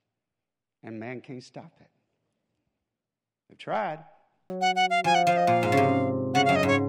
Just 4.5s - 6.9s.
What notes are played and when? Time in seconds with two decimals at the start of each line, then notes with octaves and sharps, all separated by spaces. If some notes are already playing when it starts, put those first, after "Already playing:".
Already playing: F#3
4.61 F#5
4.76 F#5
4.90 F5
5.04 F3 G#5
5.15 F#5
5.26 F3 F5
5.37 D#5
5.47 A#2 F5
5.63 G#2
5.72 C#3
5.77 C3
6.34 C#3 F#5
6.45 F5
6.49 F#2
6.56 D#5
6.63 G#2 C#5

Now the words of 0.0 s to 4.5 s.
and man can't stop it. They've tried